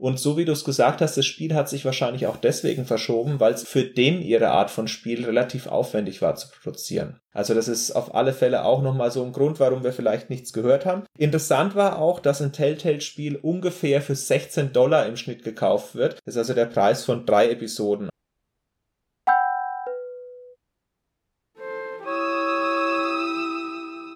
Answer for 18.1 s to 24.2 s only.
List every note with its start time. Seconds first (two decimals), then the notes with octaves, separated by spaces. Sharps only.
19.27 F#5 G5 B5 E6 G6
19.87 B4
21.58 A4 C5
22.07 E4 G4 C#5 D#6 E6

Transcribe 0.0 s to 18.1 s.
Und so wie du es gesagt hast, das Spiel hat sich wahrscheinlich auch deswegen verschoben, weil es für den ihre Art von Spiel relativ aufwendig war zu produzieren. Also das ist auf alle Fälle auch nochmal so ein Grund, warum wir vielleicht nichts gehört haben. Interessant war auch, dass ein Telltale-Spiel ungefähr für 16 Dollar im Schnitt gekauft wird. Das ist also der Preis von drei Episoden.